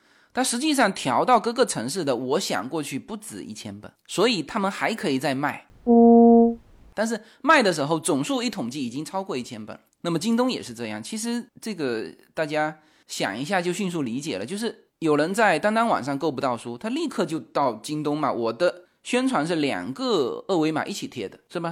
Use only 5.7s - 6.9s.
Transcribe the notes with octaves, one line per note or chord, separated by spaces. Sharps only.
A#3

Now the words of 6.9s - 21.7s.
但是卖的时候总数一统计已经超过一千本。那么京东也是这样。其实这个大家想一下就迅速理解了，就是有人在当当网上购不到书，他立刻就到京东嘛。我的宣传是两个二维码一起贴的，是吧？